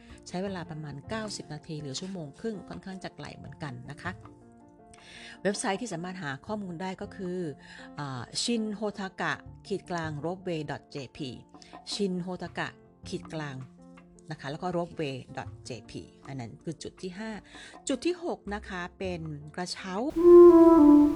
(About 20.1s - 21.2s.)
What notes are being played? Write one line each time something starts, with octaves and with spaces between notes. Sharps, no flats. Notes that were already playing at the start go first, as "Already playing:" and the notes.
E4
F4
E4
D4